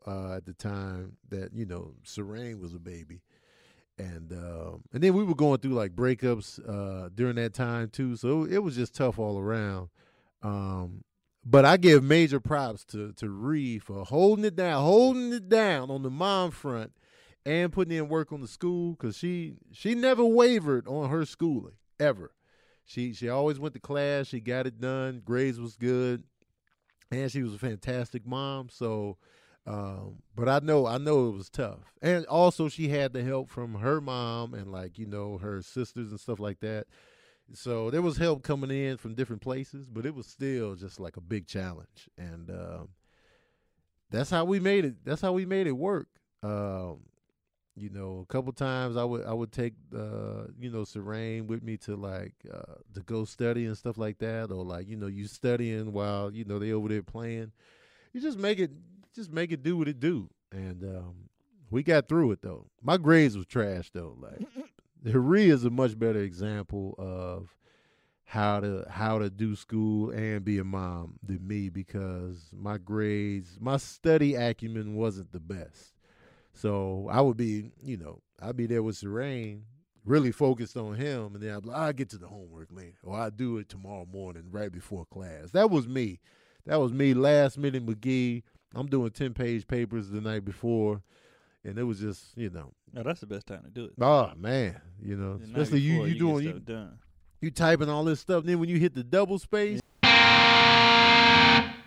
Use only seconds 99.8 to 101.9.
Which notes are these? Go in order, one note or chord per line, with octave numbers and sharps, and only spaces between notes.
A#3 C4